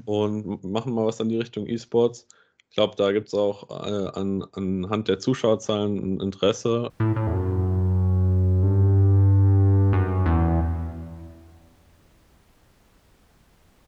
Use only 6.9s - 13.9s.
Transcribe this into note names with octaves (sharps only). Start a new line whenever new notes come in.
A2
A2
E2
F#2
G2
F#2
E2